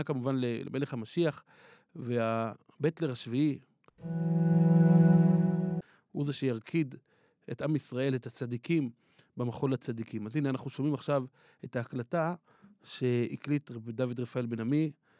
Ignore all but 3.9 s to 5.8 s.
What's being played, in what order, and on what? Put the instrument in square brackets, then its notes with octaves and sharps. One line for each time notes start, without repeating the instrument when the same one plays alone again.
[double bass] E3 F#3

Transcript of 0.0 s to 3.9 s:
כמובן למלך המשיח, והבטלר השביעי